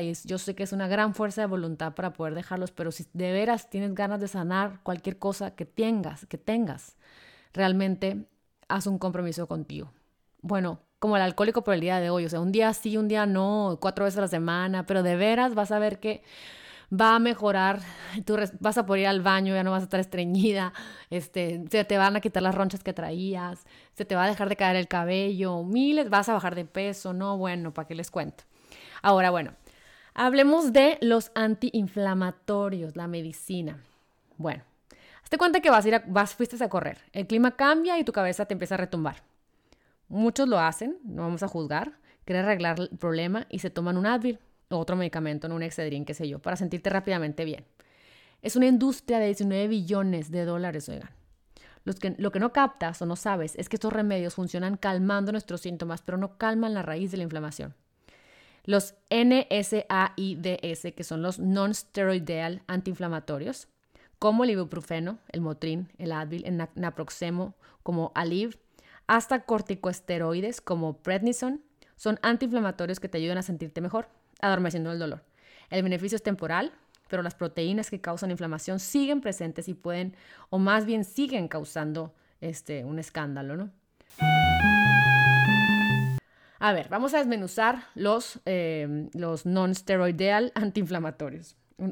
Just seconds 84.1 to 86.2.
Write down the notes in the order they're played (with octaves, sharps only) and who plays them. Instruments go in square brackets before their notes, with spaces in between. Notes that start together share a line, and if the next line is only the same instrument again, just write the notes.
[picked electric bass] D#3 [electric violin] F#5
[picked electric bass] E2
[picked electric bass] G#3 [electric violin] G#5
[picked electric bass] C3
C3
C3
[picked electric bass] G#3 [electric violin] A5
[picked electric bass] G#3
C3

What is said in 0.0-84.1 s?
Y yo sé que es una gran fuerza de voluntad para poder dejarlos, pero si de veras tienes ganas de sanar cualquier cosa que tengas, que tengas, realmente haz un compromiso contigo. Bueno, como el alcohólico por el día de hoy, o sea, un día sí, un día no, cuatro veces a la semana, pero de veras vas a ver que va a mejorar, tú vas a poder ir al baño, ya no vas a estar estreñida, este, se te van a quitar las ronchas que traías, se te va a dejar de caer el cabello, miles, vas a bajar de peso, no, bueno, ¿para qué les cuento? Ahora, bueno, hablemos de los antiinflamatorios, la medicina. Bueno, te cuenta que vas a ir a, vas, fuiste a correr. El clima cambia y tu cabeza te empieza a retumbar. Muchos lo hacen, no vamos a juzgar, quieren arreglar el problema y se toman un Advil o otro medicamento, un Excedrin, qué sé yo, para sentirte rápidamente bien. Es una industria de 19 billones de dólares, oigan. que, lo que no captas o no sabes es que estos remedios funcionan calmando nuestros síntomas, pero no calman la raíz de la inflamación. Los NSAIDs, que son los non-steroidal antiinflamatorios, como el ibuprofeno, el Motrin, el Advil, el naproxeno, como Aleve, hasta corticosteroides como prednisone, son antiinflamatorios que te ayudan a sentirte mejor, adormeciendo el dolor. El beneficio es temporal, pero las proteínas que causan inflamación siguen presentes y pueden, o más bien siguen causando este, un escándalo, ¿no?